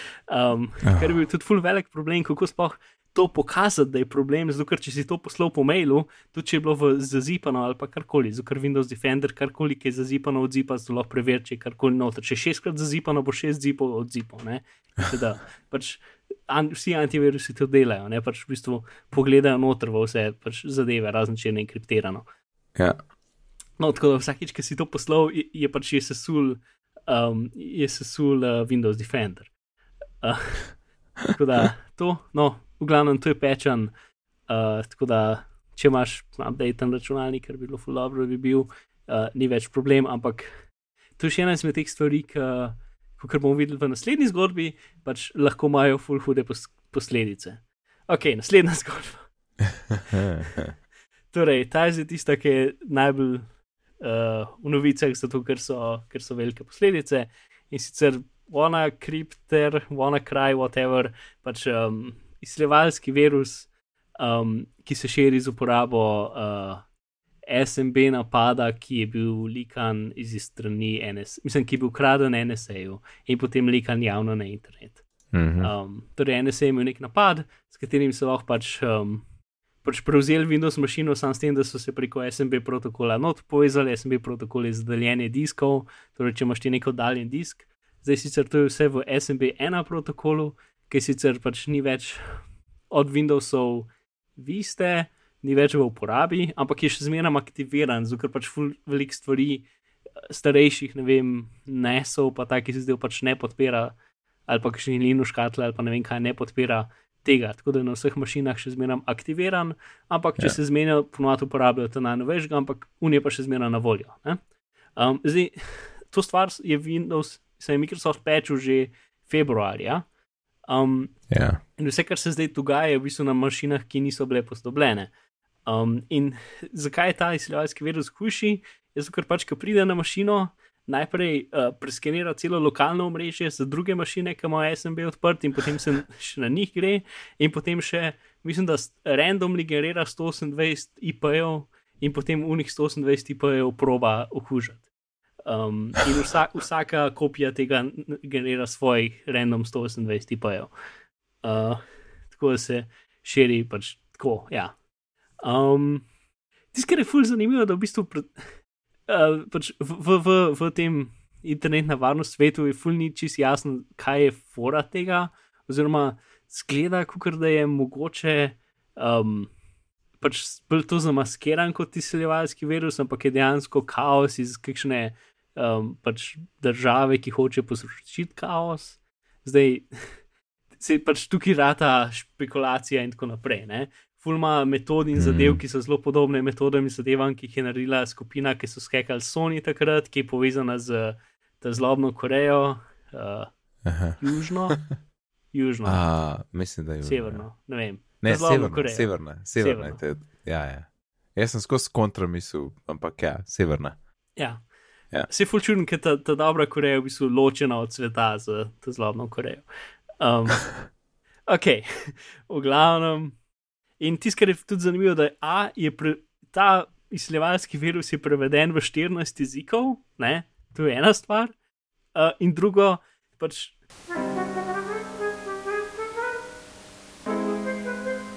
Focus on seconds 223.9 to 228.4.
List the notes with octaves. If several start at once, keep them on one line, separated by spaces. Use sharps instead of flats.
F4
D3 G3 C4 D#4 E4
F#4
F#4
F#4
G4
G#4
A4
G#4
G4
G4
G#4
A4
A#4
B4
G#3 C4 E4 A4
G#4
C5
B4
C5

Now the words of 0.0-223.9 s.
Um, kar je bil tudi full velik problem, kako sploh to pokazati, da je problem, zato ker če si to poslal po mailu, tudi če je bilo zazipano ali pa karkoli, zato ker Windows Defender karkoli, ki je zazipano od zipa, zelo preveri, če je karkoli noter. Če je šestkrat zazipano, bo šest zipov od zipov. Teda, pač, an, vsi antivirusi to delajo, ne pač v bistvu pogledajo noter v vse pač zadeve, razen če je enkriptirano. Ja. No, tako da vsakič, ki si to poslal, je, je pač je sesul, um, je sesul uh, Windows Defender. Uh, tako da to, no, v glavnem to je pečen. Uh, tako da, če imaš update na računalnik, ker bi bilo fulano, da bi bil, uh, ni več problem. Ampak to je še ena izmed teh stvari, ki, bomo videli v naslednji zgodbi, pač lahko imajo ful hude pos posledice. Ok, naslednja zgodba. torej, ta je tista, ki je najbolj uh, v novicah, zato ker so, ker so velike posledice. In sicer, ona kripter, ona kraj, whatever, pač. Um, izsiljevalski virus, um, ki se širi z uporabo uh, SMB napada, ki je bil likan iz strani NSA, mislim, ki je bil ukraden NSA-ju in potem likan javno na internet. Mhm. Um, torej, NSA je imel nek napad, s katerim so lahko pač. Um, Pač prevzeli Windows mašino, samo s tem, da so se preko SMB protokola not povezali, SMB protokol je zadaljenje diskov, torej če imaš ti neko daljen disk. Zdaj sicer to je vse v SMB 1 protokolu, ki sicer pač ni več od Windowsov viste, ni več v uporabi, ampak je še zmeraj aktiviran, zato pač veliko stvari starejših, ne vem, nesov, pa taki se zdaj pač ne podpira ali pa kakšni Linux škatle ali pa ne vem kaj ne podpira tega, tako da je na vseh mašinah še zmeraj aktiviran, ampak če Ja. se zmenijo, ponovadi uporabljajo ta najnovejšega, ampak unije pa še zmeraj na voljo. ne. Um, zdaj, to stvar je Windows, se je Microsoft pečil že februarja. Um, Ja. In vse, kar se zdaj dogaja, je v bistvu na mašinah, ki niso bile posodobljene. Um, in zakaj je ta izsiljevalski virus hujši? Je zato, ker pač, ko pride na mašino, najprej uh, preskenira celo lokalno omrežje za druge mašine, ki imajo SMB odprt, in potem se še na njih gre, in potem še, mislim, da randomly generira 128 IP-jev, in potem unih 128 IP-jev proba okužiti. Um, in vsa, vsaka kopija tega generira svoj random 128 IP-jev. Uh, tako da se širi pač tako. Ja. Um, Tisto, kar je fulj zanimivo, da v bistvu pred, uh, pač v, v, v, v tem internetnem varnost svetu je fulj ni čist jasno, kaj je fora tega, oziroma zgleda, kot da je mogoče. Um, Pač bolj to zamaskiran kot izsiljevalski virus, ampak je dejansko kaos iz kakšne um, pač države, ki hoče poslušati kaos. Zdaj, se pač tukaj rata špekulacija in tako naprej. Ne? Fulma metod in zadev, Mhm. ki so zelo podobne metodam in zadevam, ki jih je naredila skupina, ki so skekali Sony takrat, ki je povezana z ta zlobno Korejo, uh, Aha. južno, južno, A, mislim, da je. severno, ne vem. Ne, severna, Koreja. severna, severna. Severna. Severna. Ja, ja. Jaz sem skozi kontra mislil, ampak ja, severna. Ja. Ja. Se je fulčujem, ker ta, ta dobra Koreja je v bistvu ločena od sveta z to zlobno Korejo. Um, ok, v glavnem. In tisto, kar je tudi zanimivo, da je, A, je pre, ta izsiljevalski virus je preveden v 14 jezikov, ne? to je ena stvar. Uh, in drugo, pač